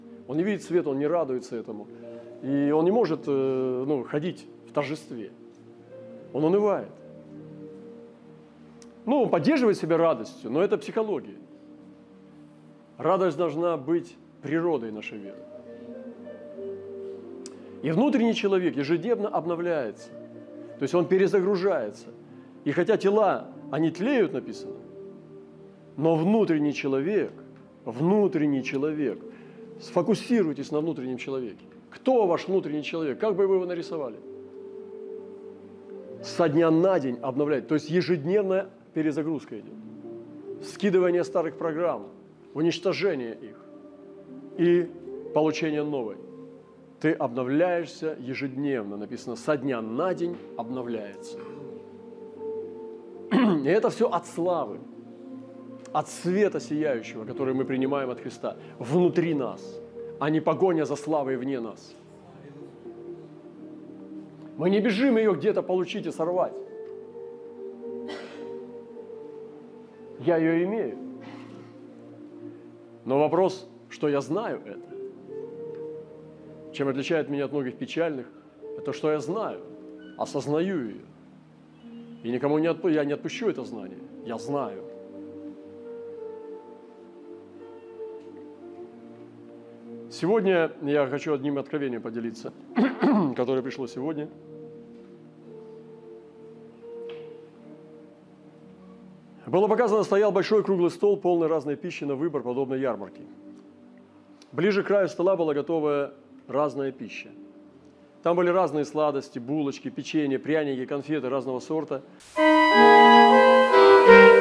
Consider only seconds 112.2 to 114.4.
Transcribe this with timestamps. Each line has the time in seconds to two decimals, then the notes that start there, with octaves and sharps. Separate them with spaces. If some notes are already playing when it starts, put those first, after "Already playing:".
112.38 D#4 B5
112.74 A#3 G#4
113.31 C5
113.72 A#3 D#4 E4 G4 B4
114.06 G3 A#4 C5